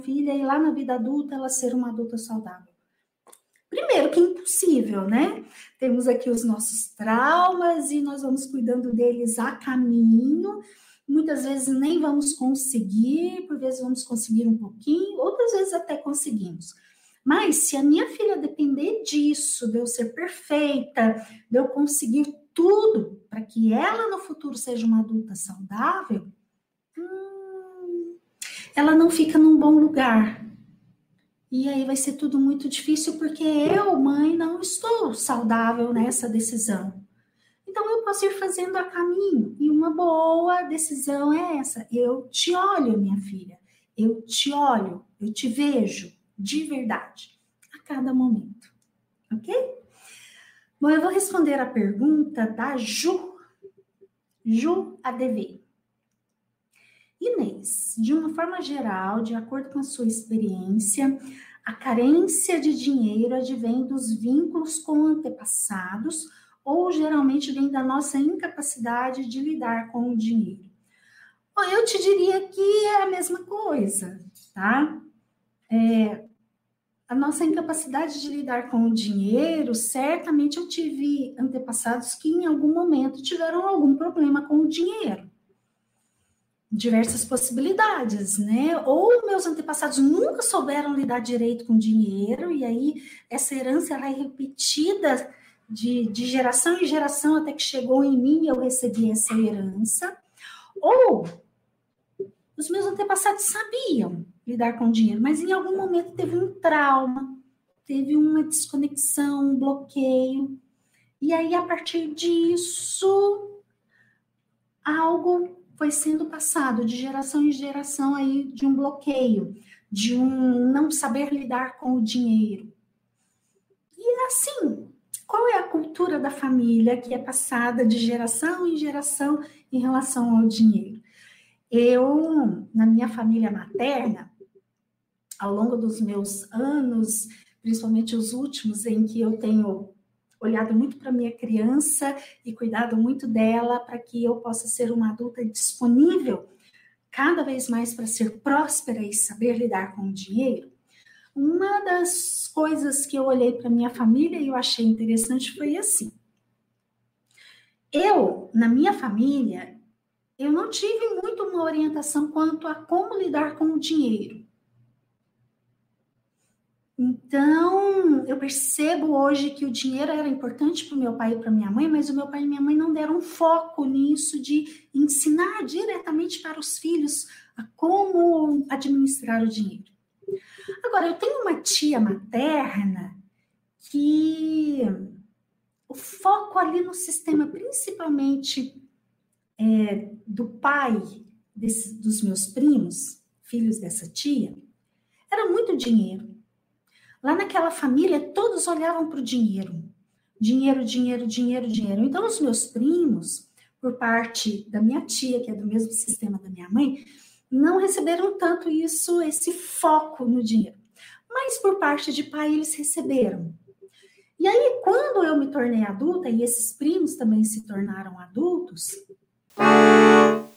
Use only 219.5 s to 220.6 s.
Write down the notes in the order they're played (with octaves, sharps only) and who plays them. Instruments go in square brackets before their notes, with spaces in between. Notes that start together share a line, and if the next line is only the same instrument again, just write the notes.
[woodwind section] D3 A3 [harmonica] D4 F#4 G#4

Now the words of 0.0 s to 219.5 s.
filha e lá na vida adulta ela ser uma adulta saudável. Primeiro, que é impossível, né? Temos aqui os nossos traumas e nós vamos cuidando deles a caminho. Muitas vezes nem vamos conseguir, por vezes vamos conseguir um pouquinho, outras vezes até conseguimos. Mas se a minha filha depender disso, de eu ser perfeita, de eu conseguir tudo para que ela no futuro seja uma adulta saudável, hum, ela não fica num bom lugar. E aí vai ser tudo muito difícil porque eu, mãe, não estou saudável nessa decisão. Então eu posso ir fazendo a caminho. E uma boa decisão é essa: eu te olho, minha filha. Eu te olho, eu te vejo de verdade a cada momento. Ok? Bom, eu vou responder a pergunta da Ju, Ju ADV. Inês, de uma forma geral, de acordo com a sua experiência, a carência de dinheiro advém dos vínculos com antepassados ou geralmente vem da nossa incapacidade de lidar com o dinheiro? Bom, eu te diria que é a mesma coisa, tá? É, a nossa incapacidade de lidar com o dinheiro, certamente eu tive antepassados que em algum momento tiveram algum problema com o dinheiro. Diversas possibilidades, né? Ou meus antepassados nunca souberam lidar direito com dinheiro, e aí essa herança ela é repetida de, de geração em geração até que chegou em mim e eu recebi essa herança. Ou os meus antepassados sabiam lidar com dinheiro, mas em algum momento teve um trauma, teve uma desconexão, um bloqueio. E aí, a partir disso, algo foi sendo passado de geração em geração aí de um bloqueio, de um não saber lidar com o dinheiro. E assim, qual é a cultura da família que é passada de geração em geração em relação ao dinheiro? Eu, na minha família materna, ao longo dos meus anos, principalmente os últimos, em que eu tenho olhado muito para minha criança e cuidado muito dela para que eu possa ser uma adulta disponível cada vez mais para ser próspera e saber lidar com o dinheiro. Uma das coisas que eu olhei para minha família e eu achei interessante foi assim. Eu, na minha família, eu não tive muito uma orientação quanto a como lidar com o dinheiro. Então, eu percebo hoje que o dinheiro era importante para o meu pai e para minha mãe, mas o meu pai e minha mãe não deram foco nisso de ensinar diretamente para os filhos a como administrar o dinheiro. Agora, eu tenho uma tia materna que o foco ali no sistema, principalmente é, do pai desse, dos meus primos, filhos dessa tia, era muito dinheiro. Lá naquela família, todos olhavam para o dinheiro. Dinheiro, dinheiro, dinheiro, dinheiro. Então, os meus primos, por parte da minha tia, que é do mesmo sistema da minha mãe, não receberam tanto isso, esse foco no dinheiro. Mas por parte de pai, eles receberam. E aí, quando eu me tornei adulta, e esses primos também se tornaram adultos,